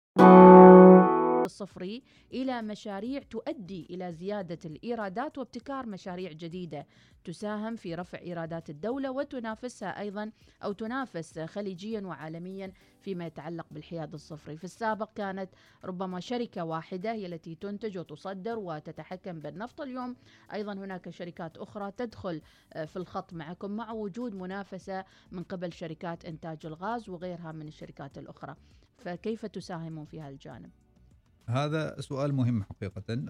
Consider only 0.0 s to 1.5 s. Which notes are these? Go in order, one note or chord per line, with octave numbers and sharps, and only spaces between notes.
E3 F#3 B3 F#4 A4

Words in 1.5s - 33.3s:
الصفري إلى مشاريع تؤدي إلى زيادة الإيرادات وابتكار مشاريع جديدة؟ تساهم في رفع إيرادات الدولة وتنافسها أيضا أو تنافس خليجيا وعالميا فيما يتعلق بالحياد الصفري. في السابق كانت ربما شركة واحدة هي التي تنتج وتصدر وتتحكم بالنفط. اليوم أيضا هناك شركات أخرى تدخل آه، في الخط معكم مع وجود منافسة من قبل شركات إنتاج الغاز وغيرها من الشركات الأخرى. فكيف تساهمون في هذا الجانب؟ هذا سؤال مهم حقيقة